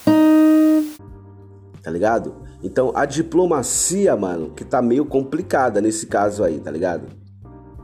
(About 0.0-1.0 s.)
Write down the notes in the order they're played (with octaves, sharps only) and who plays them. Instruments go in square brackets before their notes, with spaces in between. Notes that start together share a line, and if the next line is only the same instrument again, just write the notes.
[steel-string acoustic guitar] D#4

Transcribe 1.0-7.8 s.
tá ligado? Então a diplomacia, mano, que tá meio complicada nesse caso aí, tá ligado?